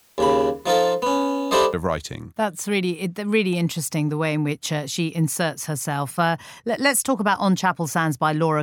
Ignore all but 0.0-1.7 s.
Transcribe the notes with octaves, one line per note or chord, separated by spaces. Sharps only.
D#2 C#3 B5
F3 D#4 F4 A4
B3 C#4
D4 E4 G4 A4 C5 D#5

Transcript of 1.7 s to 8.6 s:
of writing. That's really really interesting the way in which uh, she inserts herself. Uh, let, us talk about On Chapel Sands by Laura